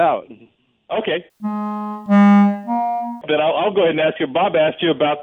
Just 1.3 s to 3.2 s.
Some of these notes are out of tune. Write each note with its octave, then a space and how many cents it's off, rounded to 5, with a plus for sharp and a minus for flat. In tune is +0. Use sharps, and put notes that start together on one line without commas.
G#3 +20
G#3 -45
A#3 +30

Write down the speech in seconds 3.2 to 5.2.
then I'll, I'll go ahead and ask you. Bob asked you about